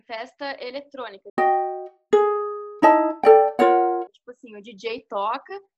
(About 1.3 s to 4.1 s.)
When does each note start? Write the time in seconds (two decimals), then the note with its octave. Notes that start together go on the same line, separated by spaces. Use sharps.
1.38 F#4 D#5 G5
2.13 G#4
2.82 D#4 E4 D#5 A5
3.23 A4 D5 G5
3.59 F4 A#4 C#5 F#5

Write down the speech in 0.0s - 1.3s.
festa eletrônica.